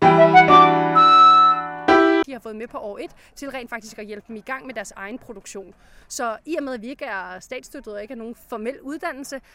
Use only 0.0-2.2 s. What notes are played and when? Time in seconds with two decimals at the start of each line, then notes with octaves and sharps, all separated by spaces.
0.02 E3 G3 G5
0.18 E5
0.34 F#5
0.48 D4 F#4 D6
0.95 E6
1.88 E4 G4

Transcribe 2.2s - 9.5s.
de har fået med på år 1, til rent faktisk at hjælpe dem i gang med deres egen produktion. Så i og med, at vi ikke er statsstøttet og ikke har nogen formel uddannelse,